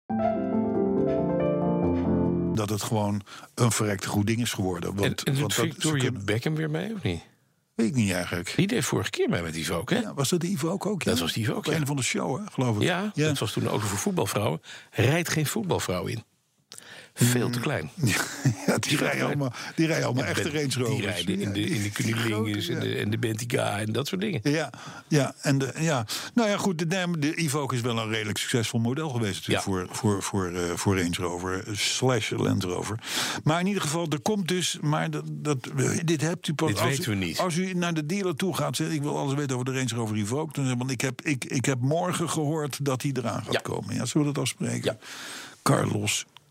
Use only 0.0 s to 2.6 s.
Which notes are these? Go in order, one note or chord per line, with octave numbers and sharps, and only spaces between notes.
A2 G5
E5
F5
G3 C4 E4
A2 A4
G4
G3 C4 E4 G4
A4
D3 C5
E5
F3 A#3 A4
C5
D3 D5
F3 A#3
F2
C3 F3 A3 D4
F2